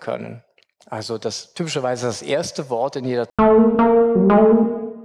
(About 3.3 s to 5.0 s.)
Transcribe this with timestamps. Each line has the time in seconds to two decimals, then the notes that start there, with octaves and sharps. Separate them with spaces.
3.39 A3
3.58 A#3
3.79 A#3
4.15 F#3
4.22 G3
4.30 G#3
4.37 A3
4.51 A#3